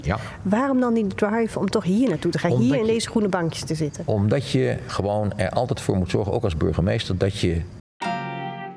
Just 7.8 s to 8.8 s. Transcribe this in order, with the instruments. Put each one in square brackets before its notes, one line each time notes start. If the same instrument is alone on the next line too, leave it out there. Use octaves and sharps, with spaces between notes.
[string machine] C#3 F3 A#3 [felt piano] F#3 E7 [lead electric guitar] G4 [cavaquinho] F5 A#5